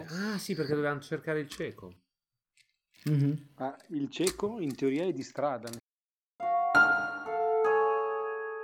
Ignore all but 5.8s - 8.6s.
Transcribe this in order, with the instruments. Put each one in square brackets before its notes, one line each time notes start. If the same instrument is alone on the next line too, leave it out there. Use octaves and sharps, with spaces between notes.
[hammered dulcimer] F#4 F5
[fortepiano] F6
[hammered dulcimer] A4 F5
G#4 C#5